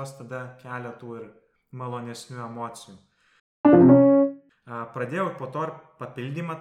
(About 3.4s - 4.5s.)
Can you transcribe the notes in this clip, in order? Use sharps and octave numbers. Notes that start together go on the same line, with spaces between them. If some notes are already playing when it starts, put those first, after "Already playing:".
D4
F3
C3
C#4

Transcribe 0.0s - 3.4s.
jos tada kelia tų ir malonesnių emocijų.